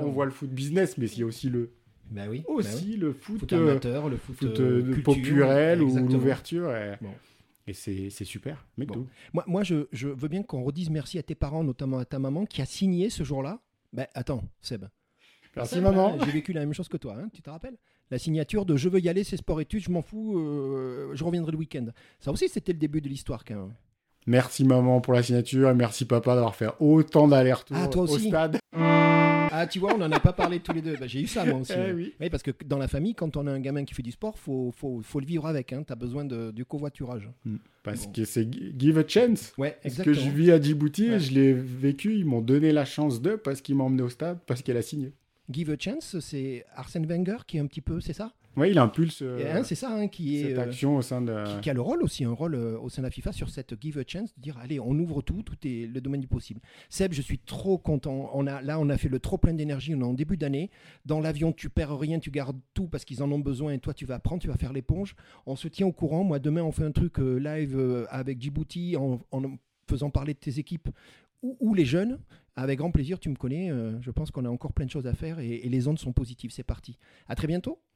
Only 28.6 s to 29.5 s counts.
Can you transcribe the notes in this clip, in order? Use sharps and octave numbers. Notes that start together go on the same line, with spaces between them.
E3 D4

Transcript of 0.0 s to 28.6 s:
On voit le foot business, mais il y a aussi le. Bah oui, aussi bah le foot, euh, amateur, le foot, euh, populaire ou l'ouverture. Et, c'est super. Moi, moi je, je, veux bien qu'on redise merci à tes parents, notamment à ta maman, qui a signé ce jour-là. Ben attends, Seb. Merci maman. J'ai vécu la même chose que toi, hein, tu te rappelles? La signature de je veux y aller, c'est sport études, je m'en fous, euh, je reviendrai le week-end. Ça aussi, c'était le début de l'histoire quand même. Merci maman pour la signature et merci papa d'avoir fait autant d'allers-retours ah, au stade.